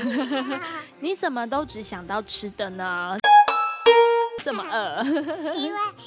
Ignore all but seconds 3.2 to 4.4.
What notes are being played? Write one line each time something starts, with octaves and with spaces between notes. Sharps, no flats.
G#5
E6
A#4